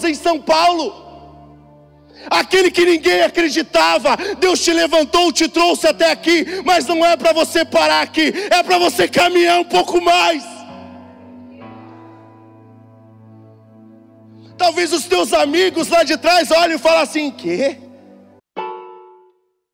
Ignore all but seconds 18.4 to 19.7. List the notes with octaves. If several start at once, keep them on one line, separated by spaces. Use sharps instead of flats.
F#4 A4 A#4 A5 B5